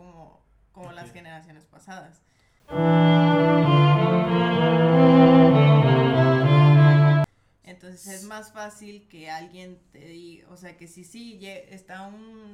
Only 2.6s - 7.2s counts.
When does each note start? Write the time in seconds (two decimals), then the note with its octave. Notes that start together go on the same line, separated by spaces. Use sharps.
2.73 E3 D4
3.36 E3
3.66 D3 F4
3.98 F3 A3
4.28 F3 A#3
4.59 E3
4.91 C4
5.52 D3 A3
5.83 C3 A#3
6.14 C3 E4
6.45 D3 F4
6.76 E4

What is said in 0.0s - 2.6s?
como, como las generaciones pasadas.